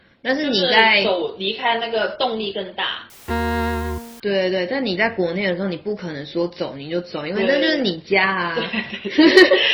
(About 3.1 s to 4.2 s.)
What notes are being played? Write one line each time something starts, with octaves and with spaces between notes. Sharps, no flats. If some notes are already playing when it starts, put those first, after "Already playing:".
D#2 A#3 F#4 C6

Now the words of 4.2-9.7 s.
对对对，但你在国内的时候，你不可能说走你就走，因为对那就是你家啊。对对对，